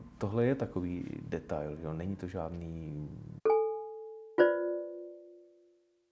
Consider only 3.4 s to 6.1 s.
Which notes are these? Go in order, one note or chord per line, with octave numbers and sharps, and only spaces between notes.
A4 G#5
F4 B4 C5 D5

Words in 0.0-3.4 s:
tohle je takový detail, jo? není to žádný